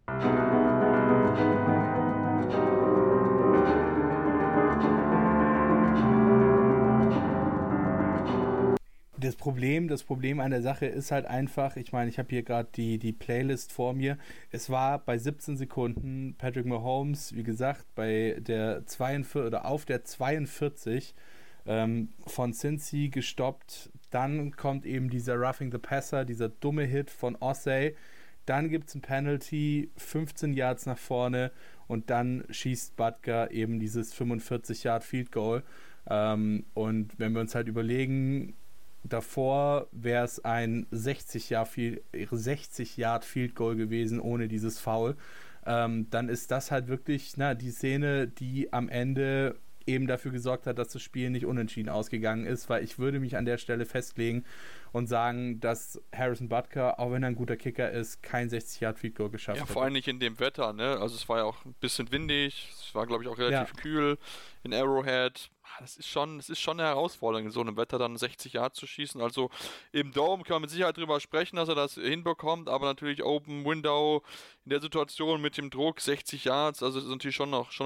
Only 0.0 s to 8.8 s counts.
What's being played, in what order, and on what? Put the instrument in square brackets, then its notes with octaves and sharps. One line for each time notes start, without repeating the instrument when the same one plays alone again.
[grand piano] C2
B2 G#3 B3 D#4
C2
B2 G#3 B3 D#4
C2
B2 G#3 B3 D#4
C2
B2 G#3 B3 D#4
G#2
D#3 B3 D#4 B4
G#2
D#3 B3 D#4 B4
G#2
D#3 B3 D#4 B4
G#2
D#3 B3 D#4 B4
B1
B2 G3 C4 D#4
B1
B2 G3 C4 D#4
B1
B2 G3 C4 D#4
B1
B2 G3 C4 D#4
D#2
D3 G#3 D4 G#4
D#2
D3 G#3 D4 G#4
D#2
D3 G#3 D4 G#4
D#2
D3 G#3 D4 G#4
D2
D3 F3
D2
D3 F3
D2
D3 F3
D2
D3 F3
D2
C3 G3
D2
C3 G3
D2
C3 G3
D2
C3 G3
G1
F2 D3
G1
F2 D3
G1
F2 D3
G1
F2 D3
B1
B2 G3
B1
B2 G3